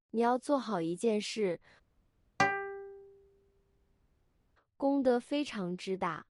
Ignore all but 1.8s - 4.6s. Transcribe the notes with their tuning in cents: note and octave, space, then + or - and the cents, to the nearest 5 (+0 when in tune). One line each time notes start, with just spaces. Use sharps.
G4 +15